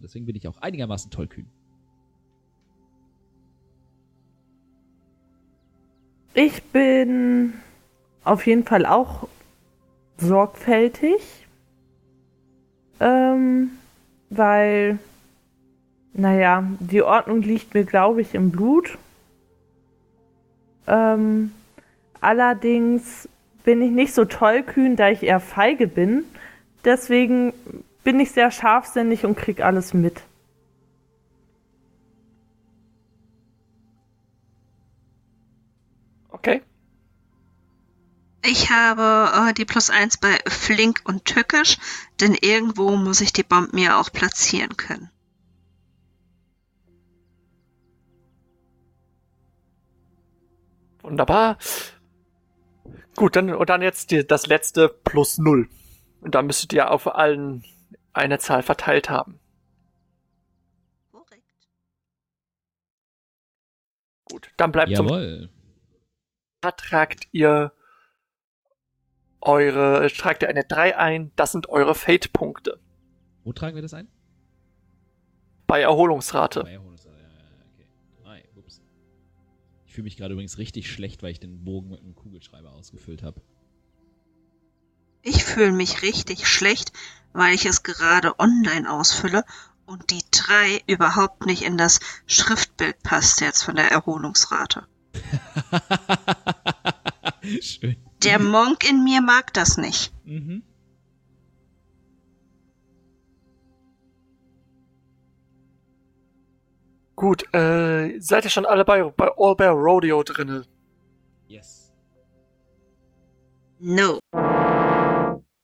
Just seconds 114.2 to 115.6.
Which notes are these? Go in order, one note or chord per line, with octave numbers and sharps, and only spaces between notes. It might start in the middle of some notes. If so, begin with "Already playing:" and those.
C#2 D3 E3 F3 A#3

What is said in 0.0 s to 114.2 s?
Deswegen bin ich auch einigermaßen tollkühn. Ich bin auf jeden Fall auch sorgfältig, ähm, weil, naja, die Ordnung liegt mir, glaube ich, im Blut. Ähm, allerdings bin ich nicht so tollkühn, da ich eher feige bin. Deswegen bin ich sehr scharfsinnig und krieg alles mit. Okay. Ich habe äh, die plus eins bei flink und tückisch, denn irgendwo muss ich die Bomben ja auch platzieren können. Wunderbar. Gut, dann, und dann jetzt die, das letzte plus null. Und da müsstet ihr auf allen eine Zahl verteilt haben. Korrekt. Gut, dann bleibt zum Jawohl. Tragt ihr eure, tragt ihr eine 3 ein, das sind eure Fate-Punkte Wo tragen wir das ein? bei Erholungsrate. Bei Erholungsrate, ja, ja, ja, okay. Drei, ups. Ich fühle mich gerade übrigens richtig schlecht, weil ich den Bogen mit einem Kugelschreiber ausgefüllt habe. Ich fühle mich richtig schlecht, weil ich es gerade online ausfülle und die drei überhaupt nicht in das Schriftbild passt jetzt von der Erholungsrate. Schön. Der Monk in mir mag das nicht. Mhm. Gut, äh, seid ihr schon alle bei, bei All Bear Rodeo drinne? Yes. No.